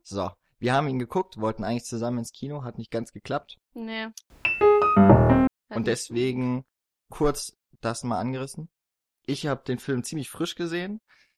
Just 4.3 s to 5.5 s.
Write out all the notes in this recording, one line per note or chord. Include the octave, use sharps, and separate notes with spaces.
E7
G#4
D#6
G2
D#1
C4